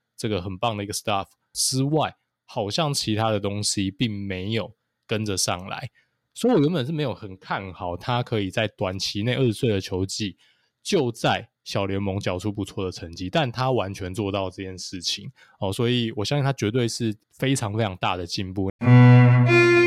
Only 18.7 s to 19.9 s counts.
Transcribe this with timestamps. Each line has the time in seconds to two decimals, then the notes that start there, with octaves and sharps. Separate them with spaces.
18.83 B2
19.48 F4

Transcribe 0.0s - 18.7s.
这个很棒的一个 stuff 之外，好像其他的东西并没有跟着上来。所以我原本是没有很看好他可以在短期内二十岁的球季就在。小联盟缴出不错的成绩，但他完全做到这件事情哦，所以我相信他绝对是非常非常大的进步。